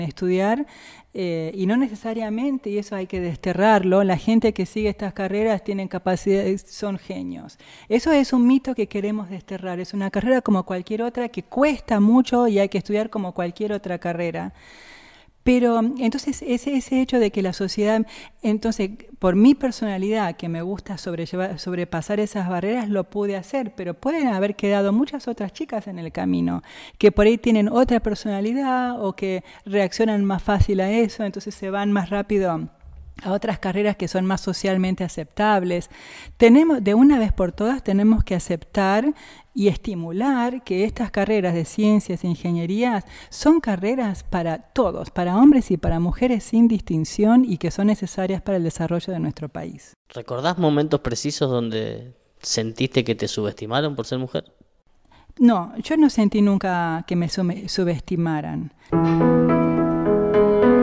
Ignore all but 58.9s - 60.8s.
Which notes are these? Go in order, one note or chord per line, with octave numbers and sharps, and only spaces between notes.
E3
B3
E4
E4
G#3
G#3
B3